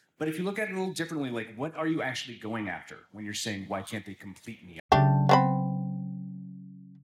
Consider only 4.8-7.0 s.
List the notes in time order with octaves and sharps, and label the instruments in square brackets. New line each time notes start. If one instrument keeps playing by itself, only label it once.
[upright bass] C#3 F#3 [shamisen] A3 D4 G4
[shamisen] B3 C4 B5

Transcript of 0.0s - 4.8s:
But if you look at it a little differently, like what are you actually going after when you're saying, why can't they complete me?